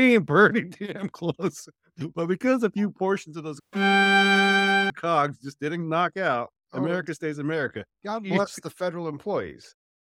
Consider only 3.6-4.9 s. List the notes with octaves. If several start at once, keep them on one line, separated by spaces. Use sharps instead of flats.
G3 G5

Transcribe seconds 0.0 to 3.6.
came pretty damn close. But because a few portions of those